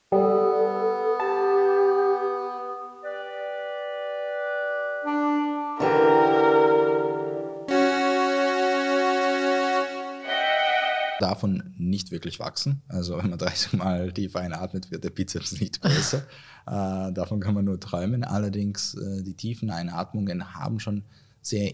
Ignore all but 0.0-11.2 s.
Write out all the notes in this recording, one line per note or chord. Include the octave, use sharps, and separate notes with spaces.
G3 B3 A4
G4 A5
G4 B4 D5
D4
D3 E3 G4 A#4
C#4 F#4
D#5 E5 F#5 G5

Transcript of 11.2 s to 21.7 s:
davon nicht wirklich wachsen. Also wenn man 30 Mal tief einatmet, wird der Bizeps nicht größer. äh, davon kann man nur träumen. Allerdings, äh, die tiefen Einatmungen haben schon sehr